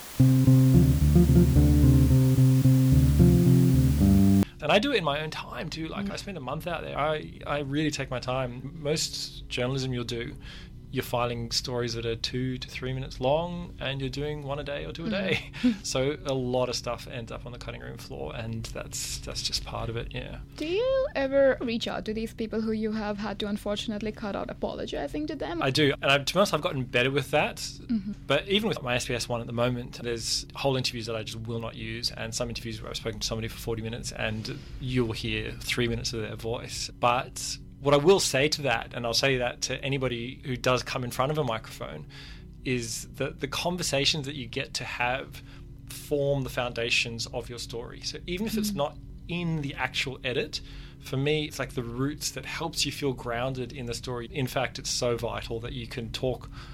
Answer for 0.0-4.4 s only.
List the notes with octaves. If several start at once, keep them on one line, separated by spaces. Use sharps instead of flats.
C3
C3
D2 F3
D2
F3
C3
F3
D2 D3
C3
C3
C3
C3
D2
C3 F3
C3
D2
G2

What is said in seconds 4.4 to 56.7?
And I do it in my own time too. Like, mm. I spend a month out there. I, I really take my time. Most journalism you'll do, you're filing stories that are two to three minutes long and you're doing one a day or two a day. Mm-hmm. so a lot of stuff ends up on the cutting room floor and that's that's just part of it, yeah. Do you ever reach out to these people who you have had to unfortunately cut out apologizing to them? I do. And I, to be honest, I've gotten better with that. Mm-hmm. But even with my SBS one at the moment, there's whole interviews that I just will not use, and some interviews where I've spoken to somebody for 40 minutes and you'll hear three minutes of their voice. But what I will say to that, and I'll say that to anybody who does come in front of a microphone, is that the conversations that you get to have form the foundations of your story. So even if it's mm-hmm. not in the actual edit, for me, it's like the roots that helps you feel grounded in the story. In fact, it's so vital that you can talk